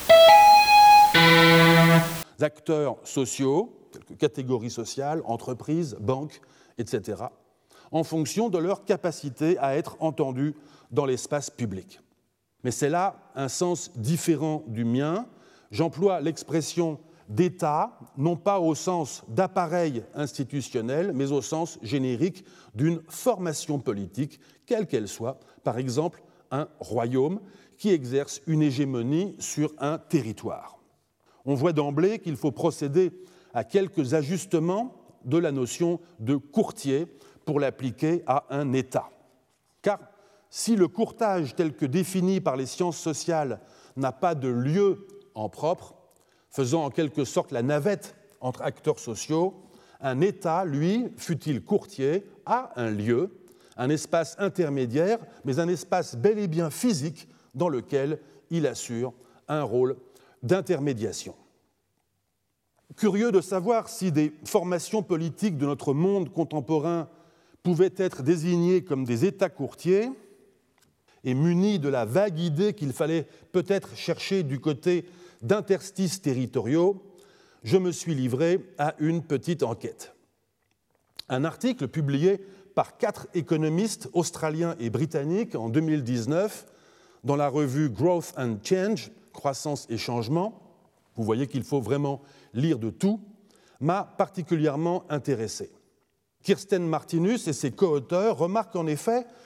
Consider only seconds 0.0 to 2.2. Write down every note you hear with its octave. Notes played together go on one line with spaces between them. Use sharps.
E5
G#5
E3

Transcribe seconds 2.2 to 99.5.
acteurs sociaux, quelques catégories sociales, entreprises, banques, etc., en fonction de leur capacité à être entendus dans l'espace public. Mais c'est là un sens différent du mien. J'emploie l'expression d'État, non pas au sens d'appareil institutionnel, mais au sens générique d'une formation politique, quelle qu'elle soit, par exemple un royaume qui exerce une hégémonie sur un territoire. On voit d'emblée qu'il faut procéder à quelques ajustements de la notion de courtier pour l'appliquer à un État. Car si le courtage tel que défini par les sciences sociales n'a pas de lieu en propre, faisant en quelque sorte la navette entre acteurs sociaux, un État, lui, fut-il courtier, a un lieu, un espace intermédiaire, mais un espace bel et bien physique dans lequel il assure un rôle d'intermédiation. Curieux de savoir si des formations politiques de notre monde contemporain pouvaient être désignées comme des États courtiers, et munis de la vague idée qu'il fallait peut-être chercher du côté d'interstices territoriaux, je me suis livré à une petite enquête. Un article publié par quatre économistes australiens et britanniques en 2019 dans la revue Growth and Change, Croissance et Changement, vous voyez qu'il faut vraiment lire de tout, m'a particulièrement intéressé. Kirsten Martinus et ses co-auteurs remarquent en effet